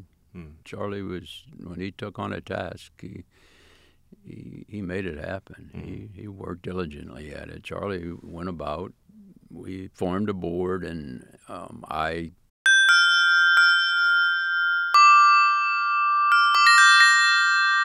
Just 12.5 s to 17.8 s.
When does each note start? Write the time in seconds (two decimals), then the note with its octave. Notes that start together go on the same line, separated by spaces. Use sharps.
12.66 G6
12.89 F6
13.57 F6
14.94 D6
16.32 F6
16.55 D6
16.67 A#6
16.78 G6
17.00 A#6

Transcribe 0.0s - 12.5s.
Hmm. Charlie was when he took on a task, he he, he made it happen. He hmm. he worked diligently at it. Charlie went about we formed a board, and um, I